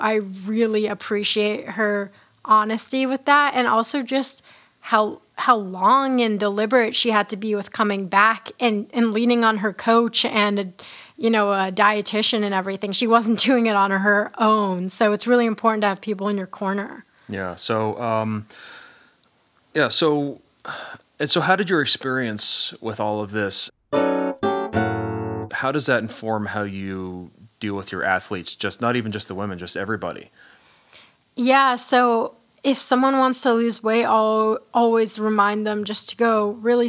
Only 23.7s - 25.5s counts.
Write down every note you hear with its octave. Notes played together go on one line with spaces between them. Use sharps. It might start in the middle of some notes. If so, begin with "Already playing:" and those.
F#3 C#4 D#4 A4 B4 D5
F#3 A3 C#4 G4
F#2 A2 F5 F#5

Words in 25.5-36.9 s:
How does that inform how you deal with your athletes? Just not even just the women, just everybody. Yeah. So if someone wants to lose weight, I'll always remind them just to go really